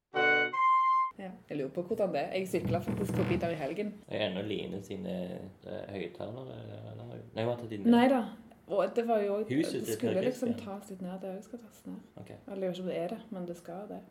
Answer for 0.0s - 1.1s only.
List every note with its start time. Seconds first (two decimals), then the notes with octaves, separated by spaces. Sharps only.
0.14 B2 D3 F#4 F#5
0.53 C6